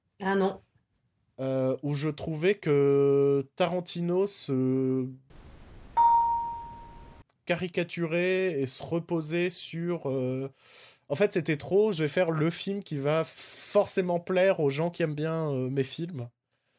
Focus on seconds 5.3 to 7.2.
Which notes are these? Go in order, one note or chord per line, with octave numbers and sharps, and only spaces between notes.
A#5